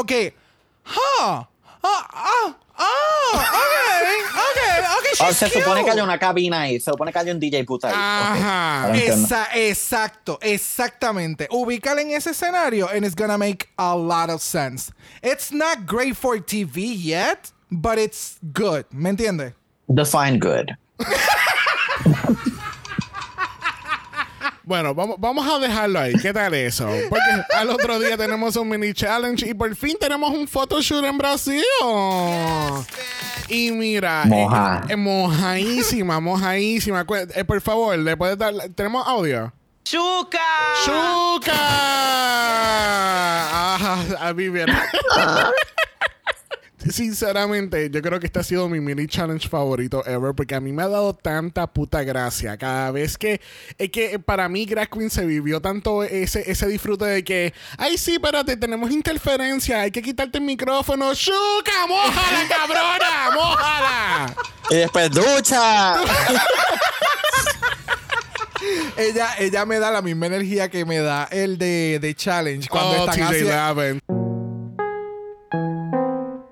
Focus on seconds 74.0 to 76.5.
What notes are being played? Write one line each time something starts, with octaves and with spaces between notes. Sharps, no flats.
A#2 F#3
G#4
E3 G#5
B3 C4